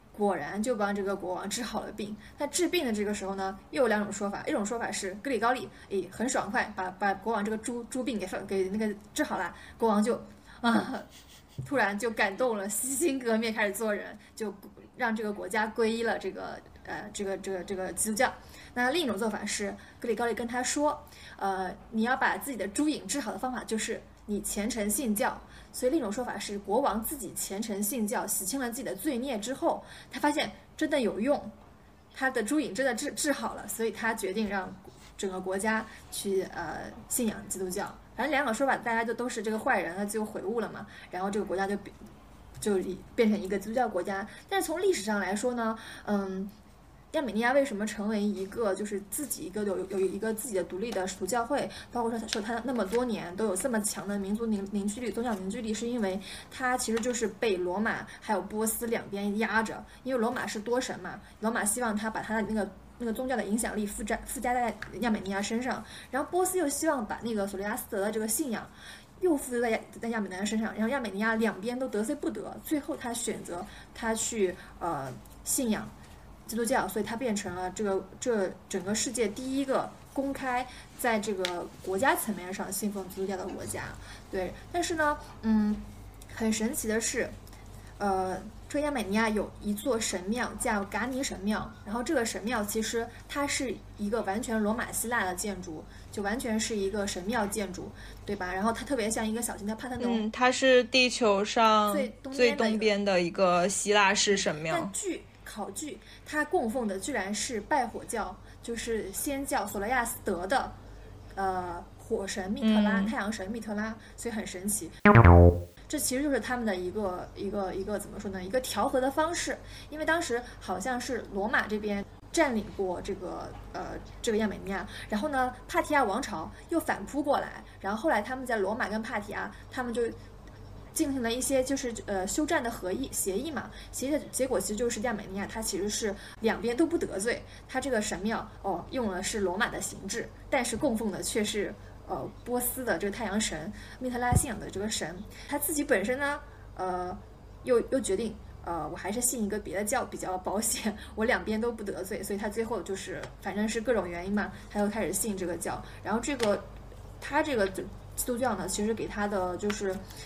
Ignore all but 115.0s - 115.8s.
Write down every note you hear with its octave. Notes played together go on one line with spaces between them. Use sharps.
G#3
A#2
F2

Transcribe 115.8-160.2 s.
这其实就是他们的一个一个一个怎么说呢？一个调和的方式。因为当时好像是罗马这边占领过这个呃这个亚美尼亚，然后呢，帕提亚王朝又反扑过来，然后后来他们在罗马跟帕提亚，他们就进行了一些就是呃休战的合议协议嘛，协议的结果其实就是亚美尼亚它其实是两边都不得罪，它这个神庙哦用的是罗马的形制，但是供奉的却是呃波斯的这个太阳神密特拉信仰的这个神，他自己本身呢呃又又决定。呃，我还是信一个别的教比较保险，我两边都不得罪，所以他最后就是反正是各种原因嘛，他又开始信这个教。然后这个他这个基督教呢，其实给他的就是，